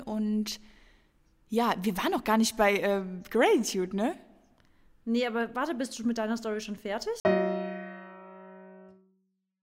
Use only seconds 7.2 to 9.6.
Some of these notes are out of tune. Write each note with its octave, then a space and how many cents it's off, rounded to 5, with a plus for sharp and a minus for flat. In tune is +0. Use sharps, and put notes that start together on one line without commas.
F#3 +35 F4 +0 D#5 +0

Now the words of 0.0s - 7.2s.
Und ja, wir waren noch gar nicht bei äh, Gratitude, ne? Nee, aber warte, bist du mit deiner Story schon fertig?